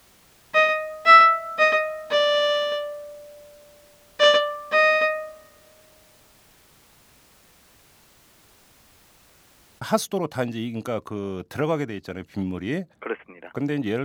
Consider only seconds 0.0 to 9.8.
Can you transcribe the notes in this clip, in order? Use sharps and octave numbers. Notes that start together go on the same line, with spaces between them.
D#5
E5
D#5
D5
D5
D#5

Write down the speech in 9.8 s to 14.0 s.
하수도로 다 이제 그러니까 그 들어가게 돼 있잖아요 빗물이. 그렇습니다. 근데 이제 예를